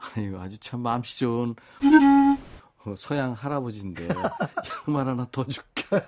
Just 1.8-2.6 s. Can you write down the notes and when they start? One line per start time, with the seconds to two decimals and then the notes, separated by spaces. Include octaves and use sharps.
1.82 C#4
1.90 D#4
1.99 C#4